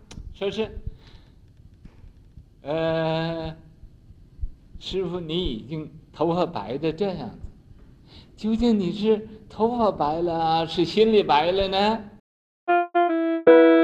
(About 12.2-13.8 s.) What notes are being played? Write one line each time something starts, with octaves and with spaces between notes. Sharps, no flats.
F4
F4
E4
E4 B4